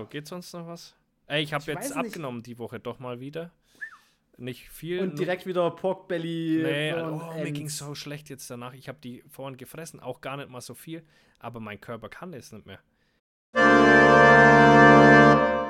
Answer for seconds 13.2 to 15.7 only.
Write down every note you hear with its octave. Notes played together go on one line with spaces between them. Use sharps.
D2 A#3 C5 D5